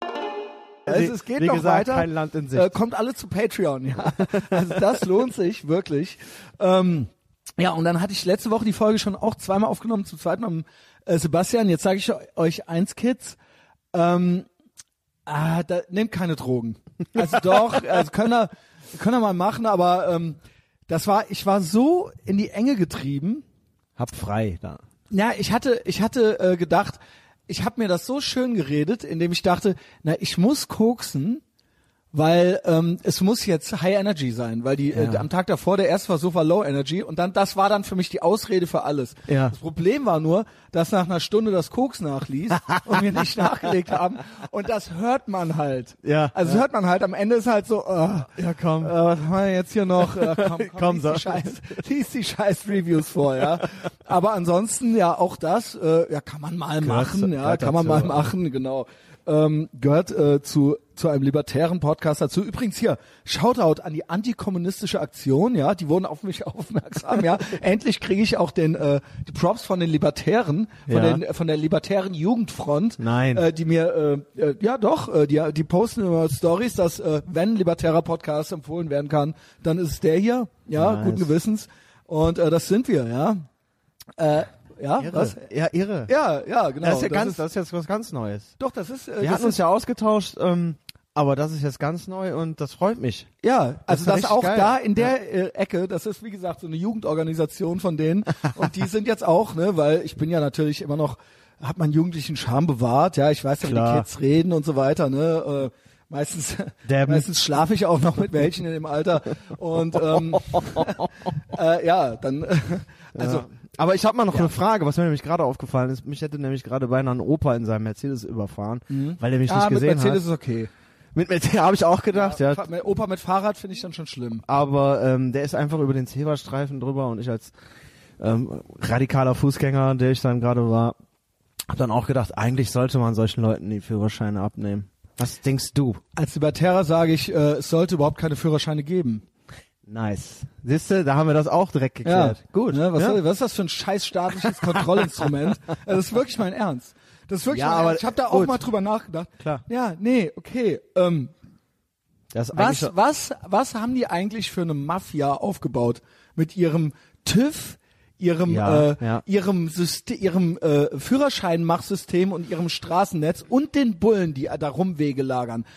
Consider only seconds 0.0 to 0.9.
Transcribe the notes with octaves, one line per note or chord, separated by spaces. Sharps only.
F4
A#4
D4
G#4